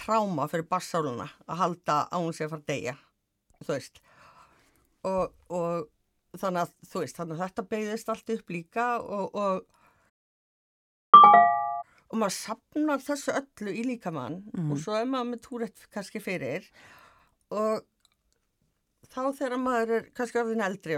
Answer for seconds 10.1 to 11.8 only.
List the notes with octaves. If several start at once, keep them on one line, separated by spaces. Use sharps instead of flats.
D6
G#5
F5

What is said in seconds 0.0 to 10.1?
tráma fyrir bassáluna að halda á hún sé að fara að deyja þú veist og, og þannig að þú veist, þannig að þetta beigðist allt upp líka og, og